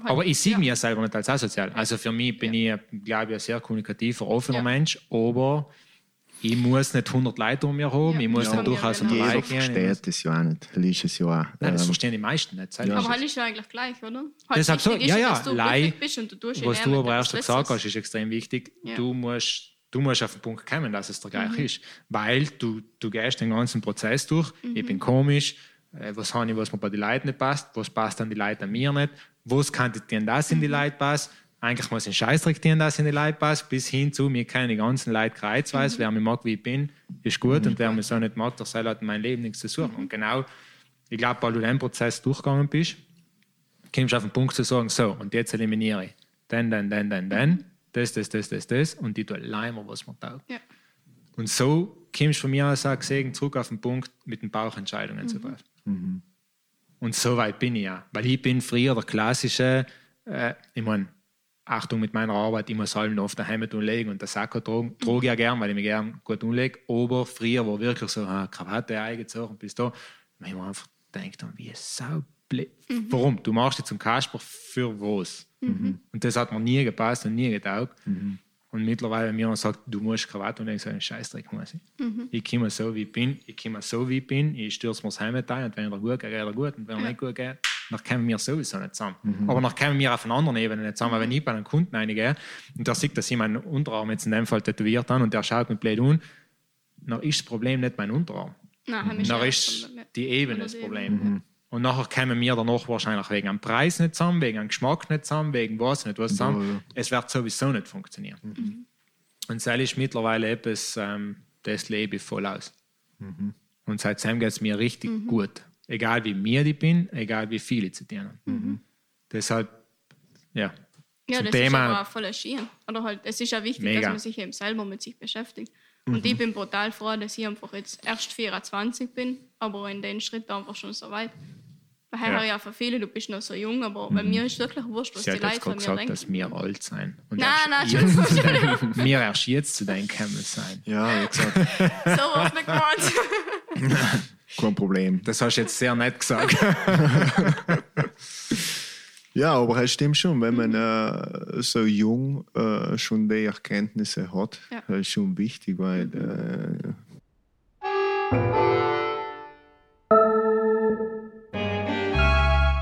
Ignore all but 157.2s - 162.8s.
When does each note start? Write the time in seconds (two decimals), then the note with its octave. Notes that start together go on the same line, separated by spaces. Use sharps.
157.84 G4 G#5
158.32 A#1 B4 D7
158.53 D3 F4 G4 A4 B4
160.11 A3 A4
161.52 G2 G#3 A#3
161.84 A#3 D4 G4
162.14 C#2 E5 G#5 C#6 F6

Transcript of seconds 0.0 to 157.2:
Halt, aber ich sehe ja. mich ja selber nicht als asozial. Also für mich bin ich, glaube ich, ein sehr kommunikativer, offener Ja. Mensch, aber ich muss nicht 100 Leute um mir haben, Ja, ich muss das nicht wir durchaus genau. unter Jeder versteht es ja auch nicht. Liest es ja auch. Nein, das Ähm, verstehen die meisten nicht. Ja. Aber halt ist ja eigentlich gleich, oder? Halt Deshalb so, ja, ja, dass du Lei, glücklich bist und du tust ja was du aber erst gesagt hast, ist extrem wichtig. Ja. Du, musst, du musst auf den Punkt kommen, dass es der gleich Mhm. ist. Weil du, du gehst den ganzen Prozess durch. Mhm. Ich bin komisch. Äh, Was habe ich, was mir bei den Leuten nicht passt? Was passt an die Leute an mir nicht? Was kann denn das in die Mhm. Leute passen? Eigentlich muss ein Scheißdreck dir das in die Leute passt, bis hin zu, mir die ganzen Leute kreuzweise. Mhm. Wer mich mag, wie ich bin, ist gut. Und wer mich so nicht mag, der soll halt in meinem Leben nichts zu suchen. Mhm. Und genau, ich glaube, weil du den Prozess durchgegangen bist, kommst du auf den Punkt zu sagen, so, und jetzt eliminiere ich den, den, den, den, den, das, das, das, das, das, und ich tue leimer, was mir taugt. Ja. Und so kommst du von mir aus auch gesehen zurück auf den Punkt, mit den Bauchentscheidungen zu treffen. Und so weit bin ich ja. Weil ich bin früher der klassische, äh, ich meine, Achtung mit meiner Arbeit, ich muss halb auf daheim umlegen und das Sakko tragen, trage ich ja gern, weil ich mich gern gut umlege. Aber früher war wirklich so, ah, Krawatte eingezogen, bis da. Ich mir einfach denkt, wie sau blöd. Warum? Du machst dich zum Kasper für was? Und das hat mir nie gepasst und nie getaugt. Und mittlerweile, wenn mir jemand sagt, du musst Krawatte und ich sage, Scheißdreck muss ich. Ich komme so, wie ich bin. Ich komme so, wie ich bin. Ich stürze mir das Heim ein und wenn er gut geht, geht er gut. Und wenn er nicht gut geht, dann kommen wir sowieso nicht zusammen. Aber dann kommen wir auf einer anderen Ebene nicht zusammen. Weil wenn ich bei einem Kunden reingehe und der sieht, dass ich meinen Unterarm jetzt in dem Fall tätowiert habe und der schaut mich blöd an, dann ist das Problem nicht mein Unterarm. Nein, haben wir Dann ist die Ebene das Problem. Und nachher kämen wir danach wahrscheinlich wegen dem Preis nicht zusammen, wegen dem Geschmack nicht zusammen, wegen was nicht was zusammen. Ja, ja. Es wird sowieso nicht funktionieren. Mhm. Und das ist mittlerweile etwas, ähm, das lebe ich voll aus. Mhm. Und seitdem geht es mir richtig gut. Egal wie mir ich bin, egal wie viel ich zu dir. Mhm. Deshalb, ja. Ja, das Thema- ist aber auch voll Schien. Oder halt, es ist ja wichtig, Mega. dass man sich eben selber mit sich beschäftigt. Und ich bin brutal froh, dass ich einfach jetzt erst 24 bin, aber in den Schritt einfach schon so weit. Weil Ja. ja. für viele, du bist noch so jung, aber bei mir ist wirklich wurscht, was Sie die Leute von mir gesagt, denken. dass wir alt sein. Und Nein, nein, Entschuldigung, wir erst jetzt zu deinem Camel sein. Ja, wie gesagt, so was nicht gemeint. kein Problem. Das hast du jetzt sehr nett gesagt. Ja, aber es stimmt schon, wenn man äh, so jung äh, schon die Erkenntnisse hat, Ja. das ist schon wichtig, weil